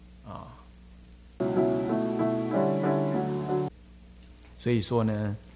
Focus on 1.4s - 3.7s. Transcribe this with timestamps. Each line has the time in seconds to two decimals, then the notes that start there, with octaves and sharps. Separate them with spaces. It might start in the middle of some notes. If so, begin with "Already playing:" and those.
Already playing: C#2 B2 F#3 C#4 E4
1.56 C#2 B2 F#3 C#4 E4
1.88 B2 A3 E4
2.19 B2 A3 E4
2.51 D3 G3 C#4 E4
2.83 D3 G3 C#4 E4
3.14 D2 D3 F#3
3.49 D3 F#3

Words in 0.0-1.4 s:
啊？